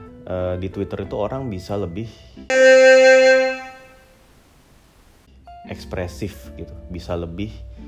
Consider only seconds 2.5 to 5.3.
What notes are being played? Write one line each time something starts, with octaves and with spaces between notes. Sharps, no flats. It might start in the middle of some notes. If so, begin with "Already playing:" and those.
Already playing: C4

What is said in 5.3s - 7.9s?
ekspresif gitu. Bisa lebih